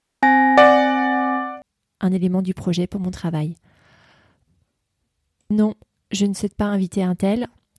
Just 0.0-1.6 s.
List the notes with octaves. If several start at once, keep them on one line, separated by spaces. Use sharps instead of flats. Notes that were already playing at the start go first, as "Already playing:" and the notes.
C4 G#5 A#6
D5 F#5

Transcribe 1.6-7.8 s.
un élément du projet pour mon travail. Non, je ne souhaite pas inviter un tel